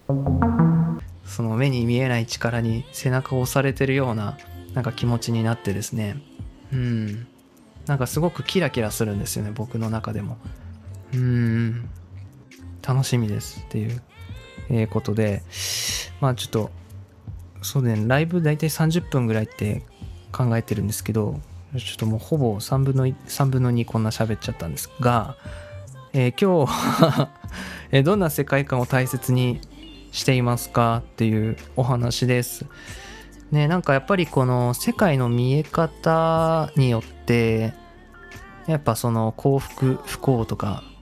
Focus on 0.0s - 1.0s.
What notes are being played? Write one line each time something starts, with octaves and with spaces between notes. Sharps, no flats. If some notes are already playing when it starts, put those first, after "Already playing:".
C#3
F2
A#3
E3